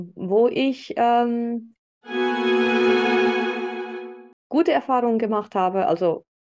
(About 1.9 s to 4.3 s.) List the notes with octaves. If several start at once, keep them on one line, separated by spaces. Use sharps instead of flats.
A#3 B3 F#4 A4 F#5 G#5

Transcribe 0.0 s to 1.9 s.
wo ich ähm,